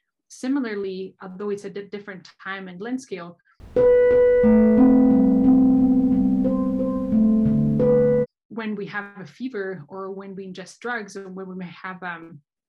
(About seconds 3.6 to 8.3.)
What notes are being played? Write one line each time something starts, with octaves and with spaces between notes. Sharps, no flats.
B4
B4
A3
C4
G3
C4
B3
G3
C5
C5
A3
D3
B4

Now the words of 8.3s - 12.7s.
when we have a fever or when we ingest drugs or when we may have um,